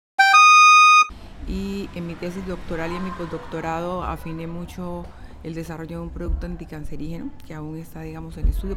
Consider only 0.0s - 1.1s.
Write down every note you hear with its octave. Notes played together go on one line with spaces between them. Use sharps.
G5
D#6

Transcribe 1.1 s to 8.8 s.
y en mi tesis doctoral y en mi postdoctorado afiné mucho el desarrollo de un producto anticancerígeno que aún está, digamos, en estudio.